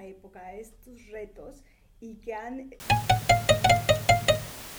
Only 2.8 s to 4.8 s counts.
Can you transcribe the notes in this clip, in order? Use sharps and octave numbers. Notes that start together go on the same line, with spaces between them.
G#5
F#5
F5
D#5
F#5
F5
D#5
F5
D#5